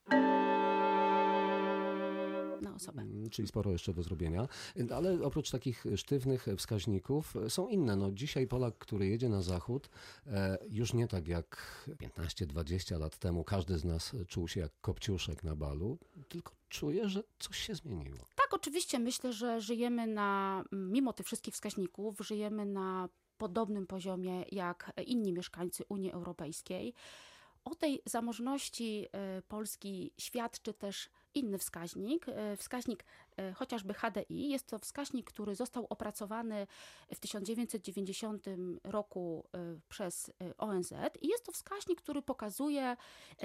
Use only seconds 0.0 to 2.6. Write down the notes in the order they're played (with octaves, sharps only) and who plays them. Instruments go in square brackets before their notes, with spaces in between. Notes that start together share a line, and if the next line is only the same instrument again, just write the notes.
[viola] G3 [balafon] C4 D5 [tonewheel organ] D#4 C#5 [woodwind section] A4 A5